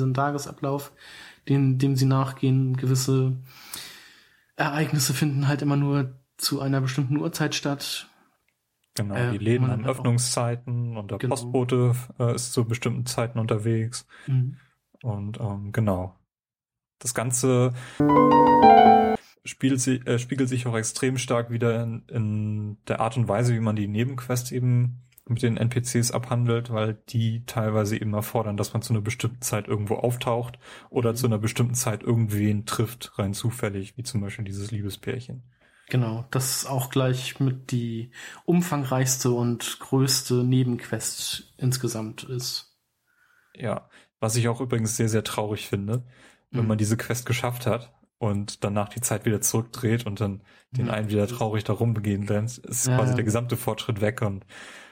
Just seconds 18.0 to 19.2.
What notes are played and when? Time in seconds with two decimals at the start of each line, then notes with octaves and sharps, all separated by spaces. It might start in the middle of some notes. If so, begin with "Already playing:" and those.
Already playing: D3
18.09 B5
18.16 B3 C6
18.31 A#5
18.39 B3
18.47 A#5
18.63 A3 G5
18.69 F5
18.77 F#5
18.85 A3 G5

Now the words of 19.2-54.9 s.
spielt sie, äh, spiegelt sich auch extrem stark wieder in, in der Art und Weise, wie man die Nebenquests eben mit den NPCs abhandelt, weil die teilweise eben erfordern, dass man zu einer bestimmten Zeit irgendwo auftaucht oder zu einer bestimmten Zeit irgendwen trifft, rein zufällig, wie zum Beispiel dieses Liebespärchen. Genau, das ist auch gleich mit die umfangreichste und größte Nebenquest insgesamt ist. Ja, was ich auch übrigens sehr, sehr traurig finde, wenn Mhm. man diese Quest geschafft hat und danach die Zeit wieder zurückdreht und dann den Ja. einen wieder traurig da rumbegehen lässt, ist Ja, quasi ja. der gesamte Fortschritt weg und